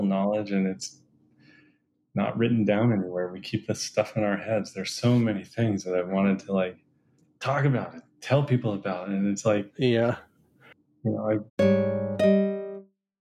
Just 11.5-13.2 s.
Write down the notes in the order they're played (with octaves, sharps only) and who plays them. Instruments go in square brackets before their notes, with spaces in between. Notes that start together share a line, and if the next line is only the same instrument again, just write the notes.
[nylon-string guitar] G#2 G3 C#5
G3 D#5